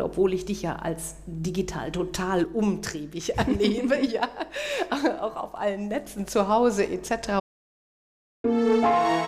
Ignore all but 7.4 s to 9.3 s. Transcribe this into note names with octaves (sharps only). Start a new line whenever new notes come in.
A#3 A4
E3 F5 G#5 A#5 C6 C#6